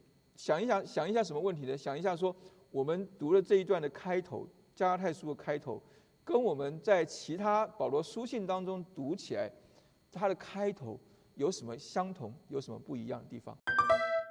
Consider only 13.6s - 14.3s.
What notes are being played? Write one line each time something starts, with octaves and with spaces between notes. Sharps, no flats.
G6
D6
E5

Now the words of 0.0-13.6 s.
想一想想一下什么问题呢？想一下说，我们读了这一段的开头，加拉太书的开头。跟我们在其他保罗书信当中读起来，它的开头有什么相同，有什么不一样的地方？